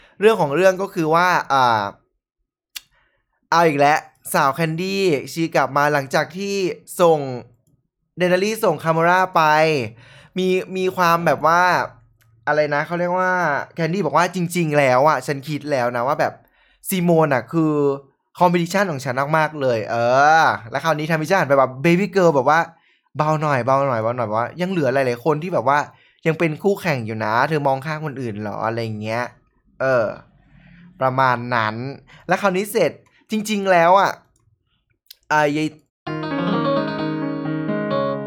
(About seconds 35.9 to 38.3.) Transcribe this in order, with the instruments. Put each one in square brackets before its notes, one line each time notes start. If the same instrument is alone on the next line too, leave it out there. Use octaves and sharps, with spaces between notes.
[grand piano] D#3 [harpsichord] F4
[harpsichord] D#4
[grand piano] C#4
[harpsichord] F3
G#3
[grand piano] D#3 [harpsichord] A#3
[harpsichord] C#4
[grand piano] G#3 [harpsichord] D#4
[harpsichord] D#4
[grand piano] D#3 [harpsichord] D#4
[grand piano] C#4
D#3
G#3
[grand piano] C#3 [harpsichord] C#4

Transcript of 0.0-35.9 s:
เรื่องของเรื่องก็คือว่าอ่าเอาอีกแล้วสาวแคนดี้ชีกลับมาหลังจากที่ส่งเดนารี่ส่งคาโมราไปมีมีความแบบว่าอะไรนะเขาเรียกว่าแคนดี้บอกว่าจริง ๆ แล้วอะฉันคิดแล้วนะว่าแบบซีโมนอะคือ competition ของฉันมากๆเลย เอ อ แล้วคราวนี้ทามิชาหันไปแบบ baby girl แบบว่า เบาหน่อยเบาหน่อยเบาหน่อยว่า ยังเหลือหลายๆคนที่แบบว่ายังเป็นคู่แข่งอยู่นะ เธอมองข้ามคนอื่นเหรออะไรเงี้ยเออประมาณนั้นแล้วคราวนี้เสร็จจริง ๆ แล้วอะไอ้ยาย